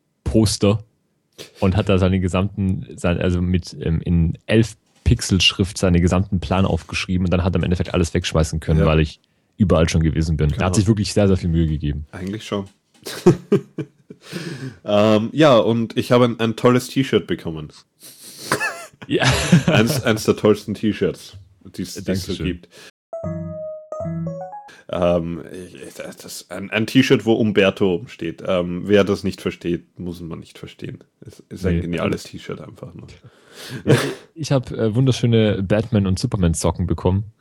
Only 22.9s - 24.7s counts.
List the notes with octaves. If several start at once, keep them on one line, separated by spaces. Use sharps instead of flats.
E5
F#2 E3 D#5
D#5
F#2 E3 E5
C#5
F#5
G#5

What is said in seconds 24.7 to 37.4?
Ähm, ich- ich- das, ein ein T-Shirt, wo Umberto steht. Ähm, wer das nicht versteht, muss man nicht verstehen. Es ist ein Nee. geniales T-Shirt einfach nur. Ich habe äh, wunderschöne Batman- und Superman-Socken bekommen.